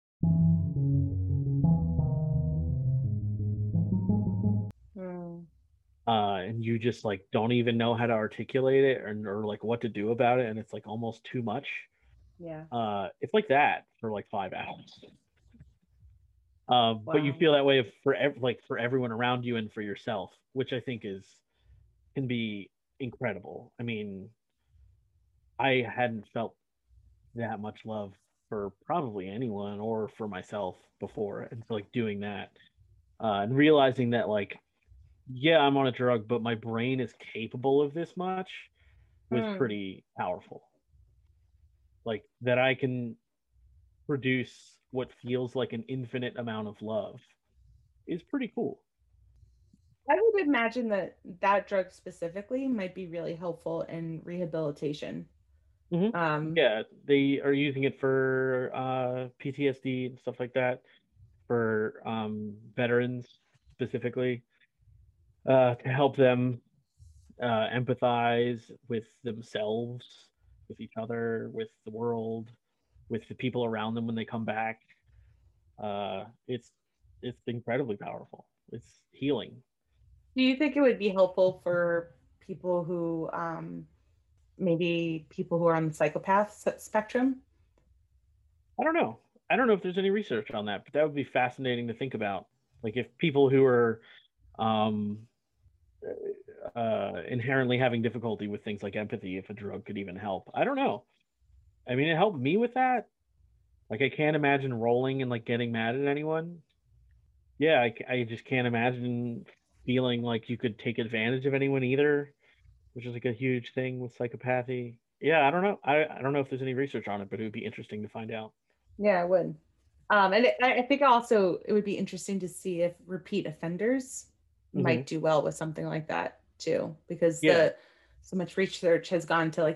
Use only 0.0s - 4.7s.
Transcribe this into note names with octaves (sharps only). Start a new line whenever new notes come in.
F#2 E3
F#2
C#3
C#3
F#2
F#2
C#3
C#3
E2 E3
E2
C3 D#3
C3
E2
E2
C3
C3
G#2
G#2
G#2
G#2
G#2 E3
G#2 F#3
G#2 G#3
G#2 F#3
G#2 G#3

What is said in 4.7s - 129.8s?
mm. uh, and you just like don't even know how to articulate it or, or like what to do about it and it's like almost too much yeah uh it's like that for like five hours um wow. but you feel that way for ev- like for everyone around you and for yourself which i think is can be incredible i mean i hadn't felt that much love for probably anyone or for myself before and so, like doing that uh, and realizing that like yeah i'm on a drug but my brain is capable of this much was mm. pretty powerful. Like that i can produce what feels like an infinite amount of love is pretty cool. I would imagine that that drug specifically might be really helpful in rehabilitation Mm-hmm. Um, yeah, they are using it for uh, PTSD and stuff like that for um, veterans specifically uh, to help them uh, empathize with themselves, with each other, with the world, with the people around them when they come back. Uh, it's it's incredibly powerful. It's healing. Do you think it would be helpful for people who um, maybe people who are on the psychopath spectrum? I don't know. I don't know if there's any research on that, but that would be fascinating to think about. Like if people who are um, uh, inherently having difficulty with things like empathy, if a drug could even help. I don't know. I mean, it helped me with that. Like I can't imagine rolling and like getting mad at anyone. Yeah, I, I just can't imagine feeling like you could take advantage of anyone either which is like a huge thing with psychopathy. Yeah, I don't know. I, I don't know if there's any research on it, but it would be interesting to find out. Yeah, I would. Um, and it, I think also it would be interesting to see if repeat offenders Mhm. might do well with something like that too, because Yeah. the so much research has gone to like